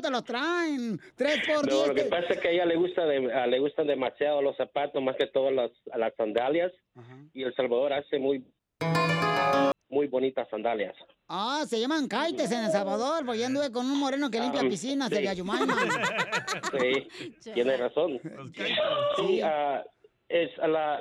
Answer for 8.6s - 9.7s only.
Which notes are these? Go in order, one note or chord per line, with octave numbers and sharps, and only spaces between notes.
E3
F4
D5
G#4
F#3
C#4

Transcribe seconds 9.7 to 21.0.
muy bonitas sandalias. Ah, se llaman kaites en El Salvador, porque yo anduve con un moreno que limpia Ah, piscinas sí. de Yayumaima. Sí, tiene razón. Sí, ah, es, la,